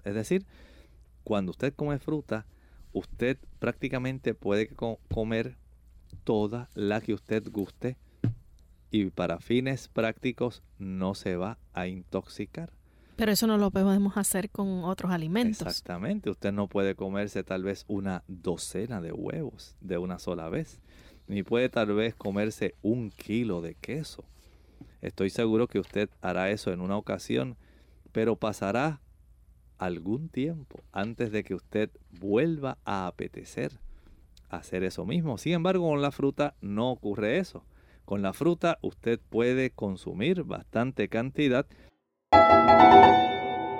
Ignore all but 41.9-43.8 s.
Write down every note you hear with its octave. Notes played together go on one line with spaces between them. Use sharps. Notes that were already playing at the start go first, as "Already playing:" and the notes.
E5 G#5
E5 G#5
E5 G#5
F#5 A5
F#5 A5
F#5 A5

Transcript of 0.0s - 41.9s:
Es decir, cuando usted come fruta, usted prácticamente puede comer toda la que usted guste y para fines prácticos no se va a intoxicar. Pero eso no lo podemos hacer con otros alimentos. Exactamente, usted no puede comerse tal vez una docena de huevos de una sola vez, ni puede tal vez comerse un kilo de queso. Estoy seguro que usted hará eso en una ocasión, pero pasará algún tiempo antes de que usted vuelva a apetecer hacer eso mismo. Sin embargo, con la fruta no ocurre eso. Con la fruta usted puede consumir bastante cantidad